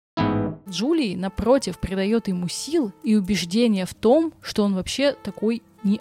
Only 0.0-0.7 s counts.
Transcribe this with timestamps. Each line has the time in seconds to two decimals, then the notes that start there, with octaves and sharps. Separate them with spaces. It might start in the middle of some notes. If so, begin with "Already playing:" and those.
0.17 A1 G#2 E3 B3 E4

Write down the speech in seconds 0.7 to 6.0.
Джулией, напротив, придает ему сил и убеждения в том, что он вообще такой не